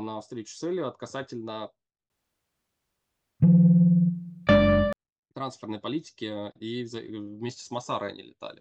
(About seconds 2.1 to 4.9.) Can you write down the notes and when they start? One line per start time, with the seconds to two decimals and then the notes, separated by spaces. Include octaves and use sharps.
3.42 D#3 F3
4.49 F#1 G#3 D4 D5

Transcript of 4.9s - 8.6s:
трансферной политики и вместе с Массарой они летали.